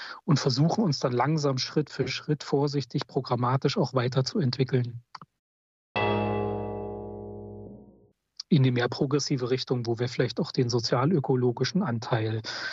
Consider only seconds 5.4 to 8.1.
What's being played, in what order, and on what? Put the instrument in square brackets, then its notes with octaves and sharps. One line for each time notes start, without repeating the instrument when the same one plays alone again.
[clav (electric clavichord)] A#1 G#2 E5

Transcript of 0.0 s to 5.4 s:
und versuchen uns dann langsam Schritt für Schritt vorsichtig, programmatisch auch weiterzuentwickeln